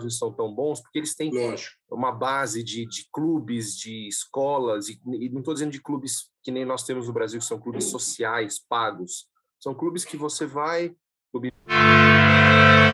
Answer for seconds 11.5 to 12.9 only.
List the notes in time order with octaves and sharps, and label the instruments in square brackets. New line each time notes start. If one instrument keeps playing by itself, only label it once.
[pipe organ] G2 D3 A3 F4 A4
A4 C5